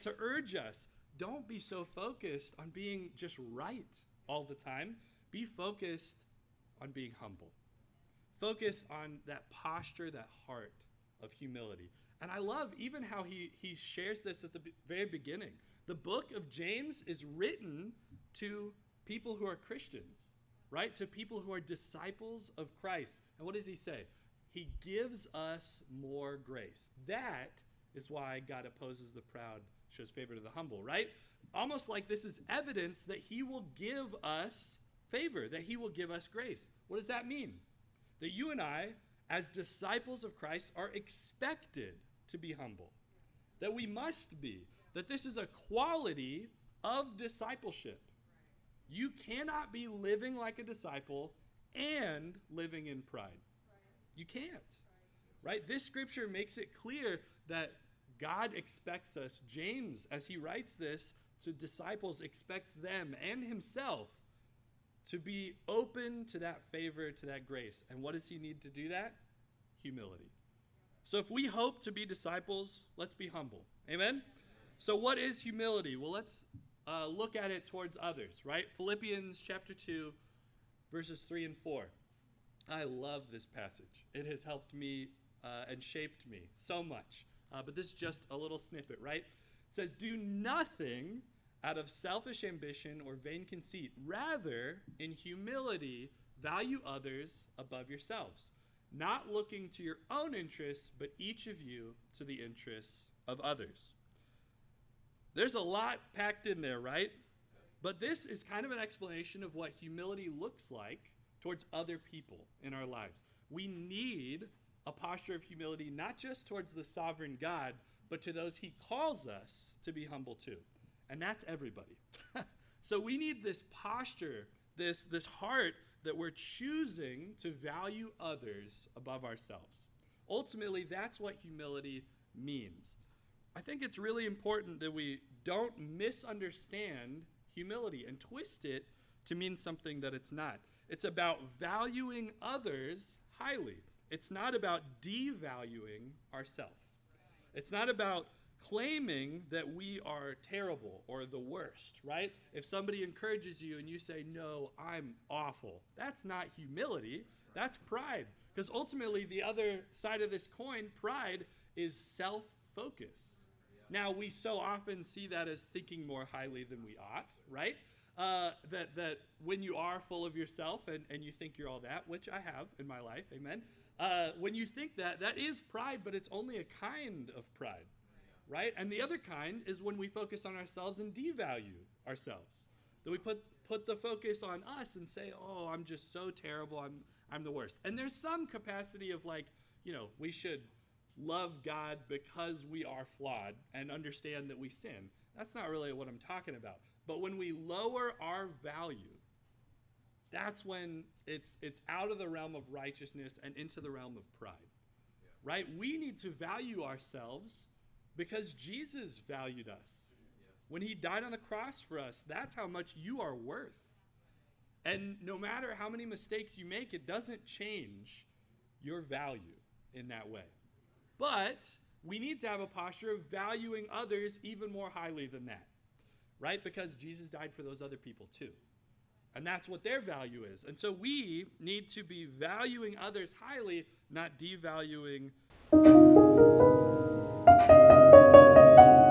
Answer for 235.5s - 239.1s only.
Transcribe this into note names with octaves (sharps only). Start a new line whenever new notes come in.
D#4
D#4
F4
G#4
A#4
B4
F5
D#5
D#5
C#5
C#5
D#5
F#5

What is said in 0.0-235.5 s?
To urge us, don't be so focused on being just right all the time. Be focused on being humble. Focus on that posture, that heart of humility. And I love even how he, he shares this at the very beginning. The book of James is written to people who are Christians, right? To people who are disciples of Christ. And what does he say? He gives us more grace. That is why God opposes the proud, shows favor to the humble, right? Almost like this is evidence that He will give us favor, that He will give us grace. What does that mean? That you and I, as disciples of Christ, are expected to be humble, that we must be, that this is a quality of discipleship. You cannot be living like a disciple and living in pride. You can't. Right? This scripture makes it clear that God expects us. James, as he writes this to disciples, expects them and himself to be open to that favor, to that grace. And what does he need to do that? Humility. So if we hope to be disciples, let's be humble. Amen? So, what is humility? Well, let's uh, look at it towards others, right? Philippians chapter 2, verses 3 and 4. I love this passage. It has helped me uh, and shaped me so much. Uh, but this is just a little snippet, right? It says, Do nothing out of selfish ambition or vain conceit. Rather, in humility, value others above yourselves, not looking to your own interests, but each of you to the interests of others. There's a lot packed in there, right? But this is kind of an explanation of what humility looks like towards other people in our lives. We need a posture of humility, not just towards the sovereign God, but to those he calls us to be humble to. and that's everybody. so we need this posture, this, this heart that we're choosing to value others above ourselves. Ultimately, that's what humility means. I think it's really important that we don't misunderstand humility and twist it to mean something that it's not. It's about valuing others highly. It's not about devaluing ourselves. It's not about claiming that we are terrible or the worst, right? If somebody encourages you and you say, No, I'm awful, that's not humility, that's pride. Because ultimately, the other side of this coin, pride, is self focus. Now, we so often see that as thinking more highly than we ought, right? Uh, that, that when you are full of yourself and, and you think you're all that, which I have in my life, amen. Uh, when you think that, that is pride, but it's only a kind of pride, right? And the other kind is when we focus on ourselves and devalue ourselves. That we put, put the focus on us and say, oh, I'm just so terrible, I'm, I'm the worst. And there's some capacity of like, you know, we should love God because we are flawed and understand that we sin. That's not really what I'm talking about. But when we lower our value, that's when it's it's out of the realm of righteousness and into the realm of pride. Yeah. Right? We need to value ourselves because Jesus valued us. Yeah. When he died on the cross for us, that's how much you are worth. And no matter how many mistakes you make, it doesn't change your value in that way. But we need to have a posture of valuing others even more highly than that, right? Because Jesus died for those other people too. And that's what their value is. And so we need to be valuing others highly, not devaluing